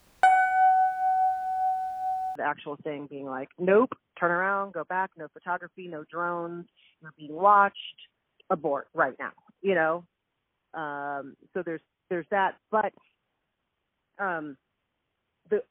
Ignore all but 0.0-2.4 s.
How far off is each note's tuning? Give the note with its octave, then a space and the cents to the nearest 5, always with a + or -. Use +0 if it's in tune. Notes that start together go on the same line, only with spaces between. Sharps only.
F#5 +25